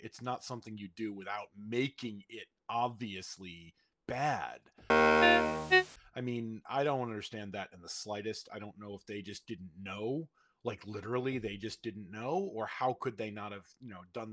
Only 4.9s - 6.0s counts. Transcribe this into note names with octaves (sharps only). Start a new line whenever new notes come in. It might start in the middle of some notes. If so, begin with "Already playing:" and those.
Already playing: D#2 D#3
F4
F#4